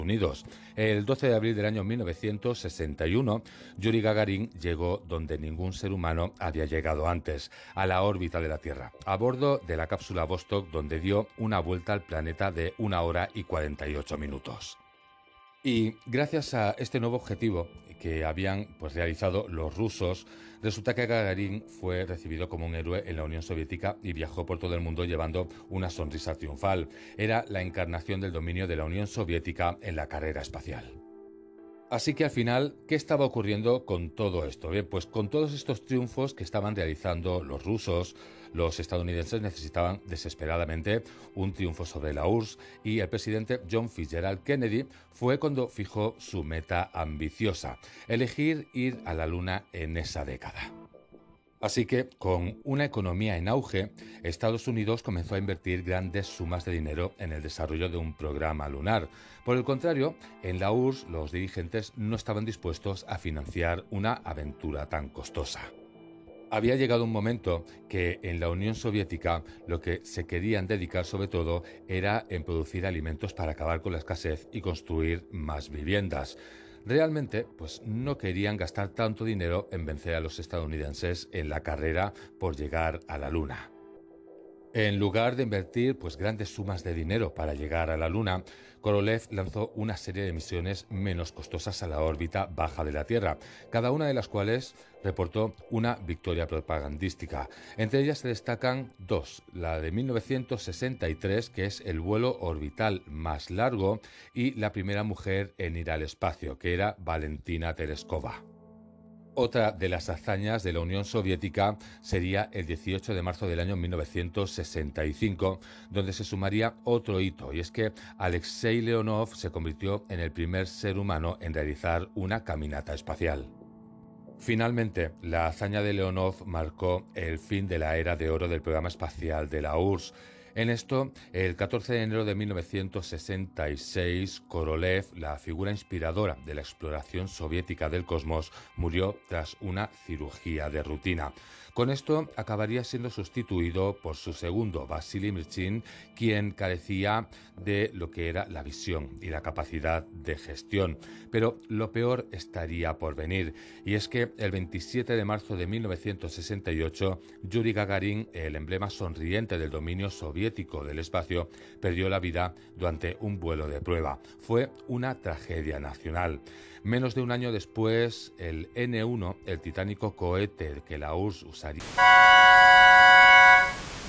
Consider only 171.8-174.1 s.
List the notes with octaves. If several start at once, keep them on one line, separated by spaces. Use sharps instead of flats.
C#5 F#5 B5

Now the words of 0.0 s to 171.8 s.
Unidos. El 12 de abril del año 1961, Yuri Gagarin llegó donde ningún ser humano había llegado antes, a la órbita de la Tierra, a bordo de la cápsula Vostok donde dio una vuelta al planeta de una hora y 48 minutos. Y gracias a este nuevo objetivo que habían pues, realizado los rusos, resulta que Gagarin fue recibido como un héroe en la Unión Soviética y viajó por todo el mundo llevando una sonrisa triunfal. Era la encarnación del dominio de la Unión Soviética en la carrera espacial. Así que al final, ¿qué estaba ocurriendo con todo esto? Bien, pues con todos estos triunfos que estaban realizando los rusos, los estadounidenses necesitaban desesperadamente un triunfo sobre la URSS y el presidente John Fitzgerald Kennedy fue cuando fijó su meta ambiciosa, elegir ir a la Luna en esa década. Así que, con una economía en auge, Estados Unidos comenzó a invertir grandes sumas de dinero en el desarrollo de un programa lunar. Por el contrario, en la URSS los dirigentes no estaban dispuestos a financiar una aventura tan costosa. Había llegado un momento que en la Unión Soviética lo que se querían dedicar sobre todo era en producir alimentos para acabar con la escasez y construir más viviendas. Realmente, pues no querían gastar tanto dinero en vencer a los estadounidenses en la carrera por llegar a la Luna. En lugar de invertir pues, grandes sumas de dinero para llegar a la Luna, Korolev lanzó una serie de misiones menos costosas a la órbita baja de la Tierra, cada una de las cuales reportó una victoria propagandística. Entre ellas se destacan dos, la de 1963, que es el vuelo orbital más largo, y la primera mujer en ir al espacio, que era Valentina Tereskova. Otra de las hazañas de la Unión Soviética sería el 18 de marzo del año 1965, donde se sumaría otro hito, y es que Alexei Leonov se convirtió en el primer ser humano en realizar una caminata espacial. Finalmente, la hazaña de Leonov marcó el fin de la era de oro del programa espacial de la URSS en esto, el 14 de enero de 1966, Korolev, la figura inspiradora de la exploración soviética del cosmos, murió tras una cirugía de rutina. Con esto acabaría siendo sustituido por su segundo, Vasily Mirchin, quien carecía de lo que era la visión y la capacidad de gestión. Pero lo peor estaría por venir, y es que el 27 de marzo de 1968, Yuri Gagarin, el emblema sonriente del dominio soviético, del espacio perdió la vida durante un vuelo de prueba. Fue una tragedia nacional. Menos de un año después, el N1, el titánico cohete que la URSS